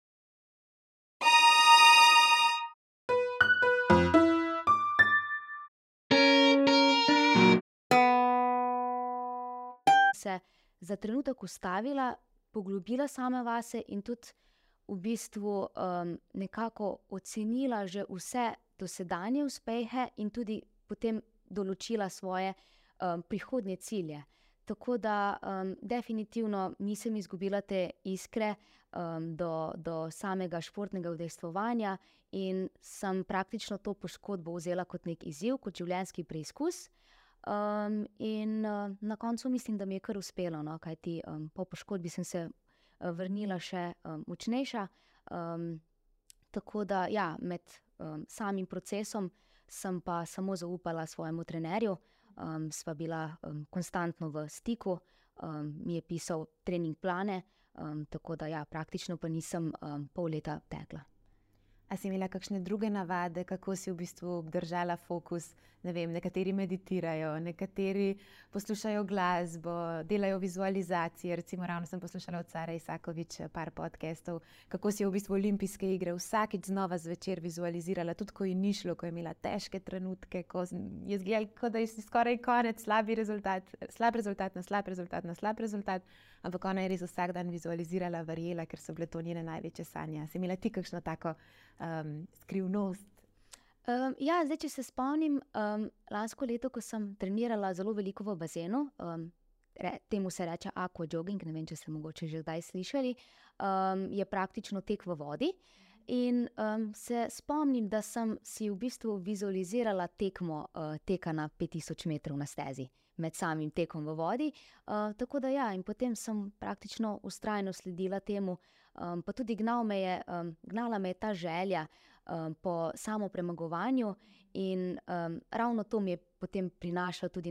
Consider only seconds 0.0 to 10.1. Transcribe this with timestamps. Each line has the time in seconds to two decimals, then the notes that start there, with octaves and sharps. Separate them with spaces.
1.23 A#5 D#6
3.09 B4
3.41 F#6
3.62 B4
3.90 F2
4.14 E4
4.67 D6
4.99 A6
6.11 C#4 A#4
6.67 A#4
7.08 D4
7.35 A#2 F#3
7.91 B3
9.87 G5